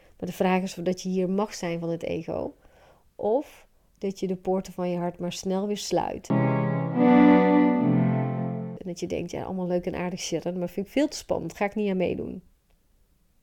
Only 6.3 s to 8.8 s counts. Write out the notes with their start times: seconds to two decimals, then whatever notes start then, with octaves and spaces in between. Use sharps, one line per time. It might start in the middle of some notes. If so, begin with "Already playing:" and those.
Already playing: C3 E3 G#3 C#4
6.93 F#3 B3 D4
7.75 C3 F3 A3